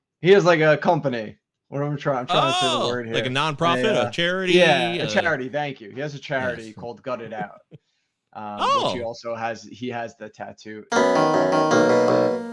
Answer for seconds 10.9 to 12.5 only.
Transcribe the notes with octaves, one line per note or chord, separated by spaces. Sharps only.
A#3
F#2 B3
D#3
F#2
D#3
B1 A#3
B2
B1